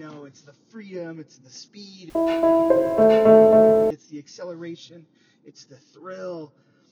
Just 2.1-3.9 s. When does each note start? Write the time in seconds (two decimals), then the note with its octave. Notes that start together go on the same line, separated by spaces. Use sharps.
2.15 E4
2.43 E4
2.70 C5
2.98 A3
3.25 A3
3.53 A3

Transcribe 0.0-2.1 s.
know, it's the freedom, it's the speed,